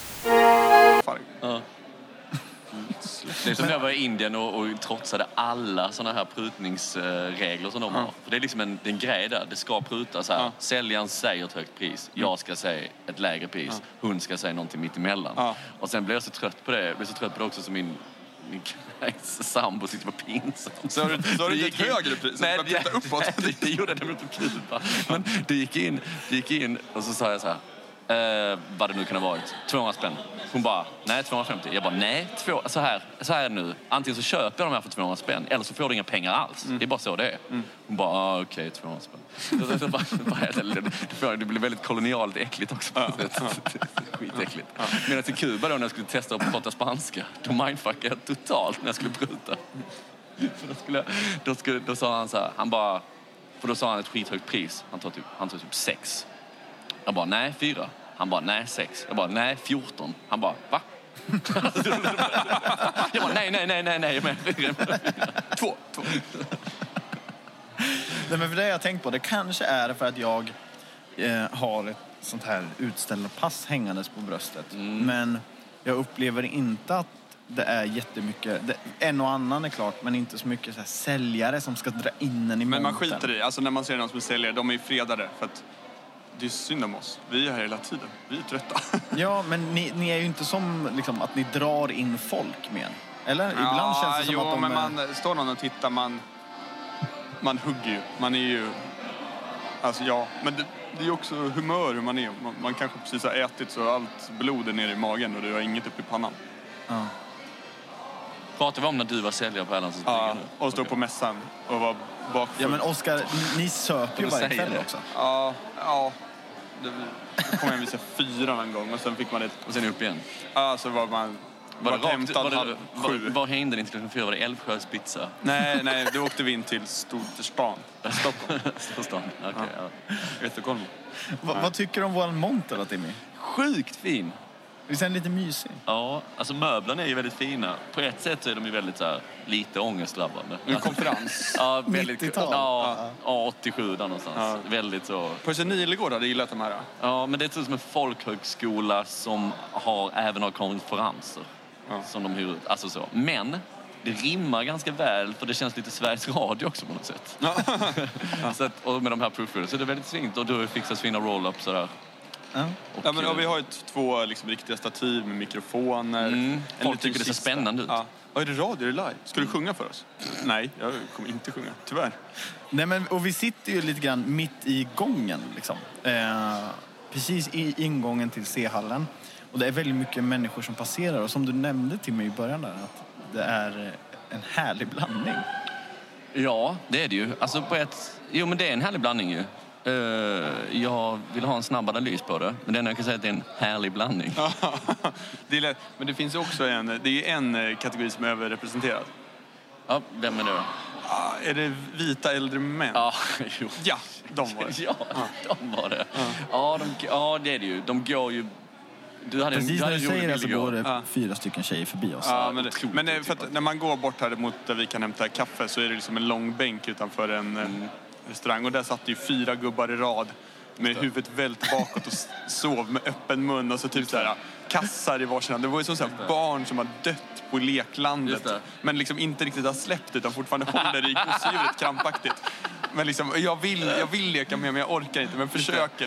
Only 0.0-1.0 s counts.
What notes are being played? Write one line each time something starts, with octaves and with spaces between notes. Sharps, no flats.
A#3 F4 G#4 A#4 A#5
G#4 G#5